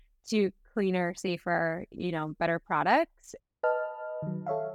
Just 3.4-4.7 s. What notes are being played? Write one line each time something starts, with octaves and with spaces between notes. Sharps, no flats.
B4 D#5 A5 F6
D#3 F#3
A4 C#5 E5 F5